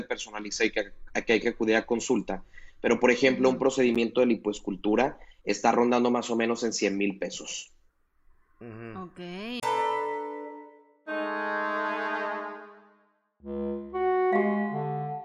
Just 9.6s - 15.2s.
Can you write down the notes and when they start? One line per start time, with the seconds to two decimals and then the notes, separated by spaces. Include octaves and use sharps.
9.63 D4 A4 B4 A#5
11.08 G#3 A3 D#4
13.42 C#2
13.94 F#4
14.33 G#3 G4 F5
14.71 D3